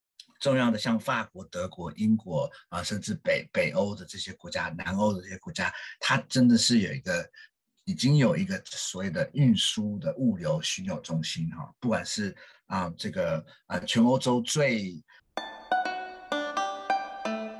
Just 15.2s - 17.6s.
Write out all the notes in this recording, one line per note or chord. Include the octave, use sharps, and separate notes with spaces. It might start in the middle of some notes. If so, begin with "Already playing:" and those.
A5
F#5
F#4
D4
G4
G5
A3